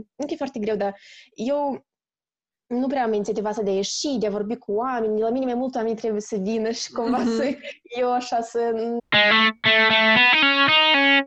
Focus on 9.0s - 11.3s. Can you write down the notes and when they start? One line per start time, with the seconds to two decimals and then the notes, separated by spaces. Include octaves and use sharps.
9.14 G#3
9.31 A3
9.66 A3
9.90 A3
10.16 B3
10.33 D#4
10.43 C#4
10.68 D#4
10.94 C#4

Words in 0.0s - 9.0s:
Nu e foarte greu, dar eu nu prea am inițiativa asta de a ieși, de a vorbi cu oameni. La mine mai mult oamenii trebuie să vină și cumva mm-hmm. să eu așa să...